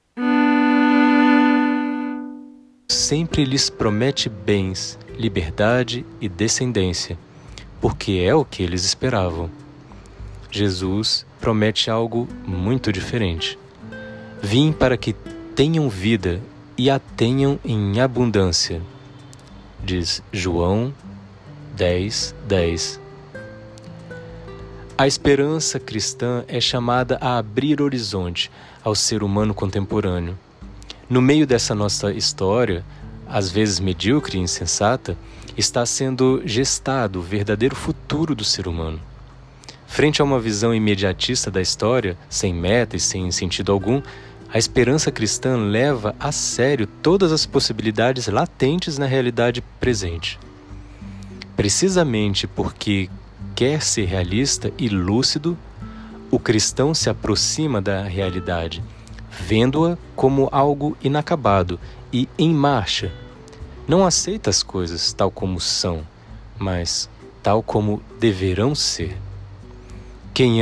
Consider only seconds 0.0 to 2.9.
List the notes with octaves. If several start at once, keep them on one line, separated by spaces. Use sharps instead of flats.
B3 D4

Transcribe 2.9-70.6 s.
sempre lhes promete bens, liberdade e descendência, porque é o que eles esperavam. Jesus promete algo muito diferente. Vim para que tenham vida e a tenham em abundância. Diz João 10, 10. A esperança cristã é chamada a abrir horizonte ao ser humano contemporâneo. No meio dessa nossa história, às vezes medíocre e insensata, está sendo gestado o verdadeiro futuro do ser humano. Frente a uma visão imediatista da história, sem meta e sem sentido algum, a esperança cristã leva a sério todas as possibilidades latentes na realidade presente. Precisamente porque quer ser realista e lúcido, o cristão se aproxima da realidade, vendo-a como algo inacabado e em marcha. Não aceita as coisas tal como são, mas tal como deverão ser. Quem